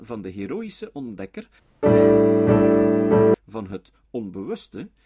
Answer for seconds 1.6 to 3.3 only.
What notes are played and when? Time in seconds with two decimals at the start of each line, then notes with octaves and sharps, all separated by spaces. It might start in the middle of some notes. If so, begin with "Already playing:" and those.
1.83 A2 G3 D4 A4
2.47 A2 G3 D4 A4
3.11 A2 G3 D4 A4